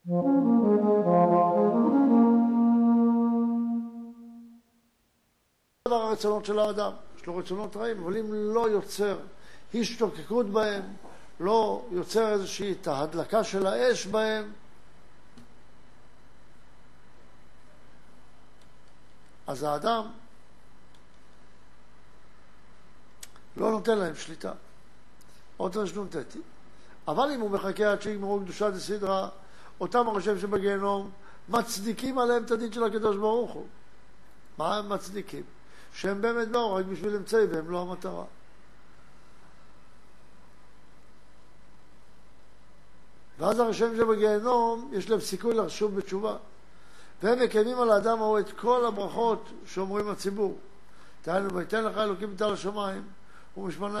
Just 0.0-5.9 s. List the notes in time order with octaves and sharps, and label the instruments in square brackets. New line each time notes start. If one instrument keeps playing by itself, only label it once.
[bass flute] F3
C#4
A#3
G#3
G#3
F3
F3
G#3
A#3
D#4
C#4
A#3
A#3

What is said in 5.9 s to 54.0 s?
דבר הרצונות של האדם, יש לו רצונות רעים, אבל אם לא יוצר השתוקקות בהם, לא יוצר איזושהי את ההדלקה של האש בהם, אז האדם לא נותן להם שליטה. עוד רשנ"ט. אבל אם הוא מחכה עד שיגמרו קדושה דסדרה, אותם הרשם שבגיהנום מצדיקים עליהם את הדין של הקדוש ברוך הוא. מה הם מצדיקים? שהם באמת באו רק בשביל אמצעי והם לא המטרה. ואז הרשם שבגיהנום יש להם סיכוי לחשוב בתשובה. והם מקיימים על האדם ההוא את כל הברכות שאומרים הציבור. דהיינו, ויתן לך אלוקים על השמיים, ומשמני